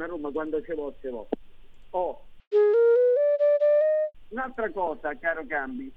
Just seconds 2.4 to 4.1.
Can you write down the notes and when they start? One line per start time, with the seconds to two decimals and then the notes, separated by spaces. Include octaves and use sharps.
2.53 G#4
2.74 A#4
2.96 B4
3.16 D5
3.39 D5
3.60 D5
3.81 D#5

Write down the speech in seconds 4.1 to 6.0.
un'altra cosa, caro Cambi,